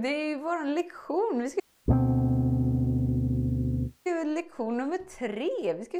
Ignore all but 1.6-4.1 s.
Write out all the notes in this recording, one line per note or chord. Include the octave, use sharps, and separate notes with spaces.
D2 B2 B3 C4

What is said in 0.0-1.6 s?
det är ju vår lektion. Vi ska